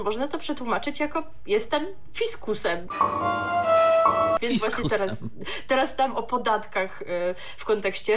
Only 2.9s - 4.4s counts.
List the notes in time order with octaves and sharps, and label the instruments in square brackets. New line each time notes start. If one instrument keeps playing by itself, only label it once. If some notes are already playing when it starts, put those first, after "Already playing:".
Already playing: [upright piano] D6
C#6
[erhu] F5 [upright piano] C6
[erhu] E5
[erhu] E5 [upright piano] C#6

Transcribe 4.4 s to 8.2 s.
więc Fiskusem. właśnie teraz, teraz tam o podatkach e, w kontekście